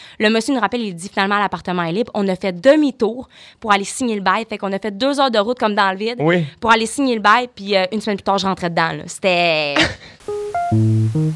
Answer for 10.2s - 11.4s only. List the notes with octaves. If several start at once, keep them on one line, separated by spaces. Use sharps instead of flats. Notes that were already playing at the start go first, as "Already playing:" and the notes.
G#4
F5
A2
D#3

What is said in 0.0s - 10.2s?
Le monsieur nous rappelle, il dit, finalement, l'appartement est libre. On a fait demi-tour pour aller signer le bail. Fait qu'on a fait deux heures de route comme dans le vide Oui. pour aller signer le bail. Puis euh, une semaine plus tard, je rentrais dedans. C'était